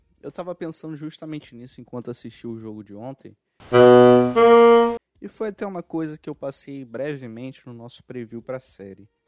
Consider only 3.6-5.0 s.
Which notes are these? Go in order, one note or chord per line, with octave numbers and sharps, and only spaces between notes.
B2
A#3